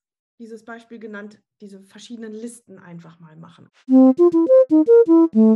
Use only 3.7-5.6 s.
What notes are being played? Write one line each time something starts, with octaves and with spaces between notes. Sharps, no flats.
C4
F4
E4
C5
D#4
A#4
E4
A3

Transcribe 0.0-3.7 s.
dieses Beispiel genannt, diese verschiedenen Listen einfach mal machen.